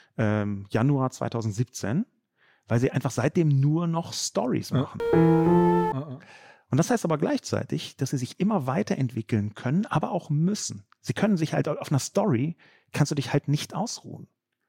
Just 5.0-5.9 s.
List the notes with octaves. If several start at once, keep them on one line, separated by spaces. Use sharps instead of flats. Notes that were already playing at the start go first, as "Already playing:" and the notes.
Already playing: A#4
E3
F3 A4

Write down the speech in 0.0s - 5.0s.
ähm, Januar 2017 weil sie einfach seitdem nur noch Stories machen.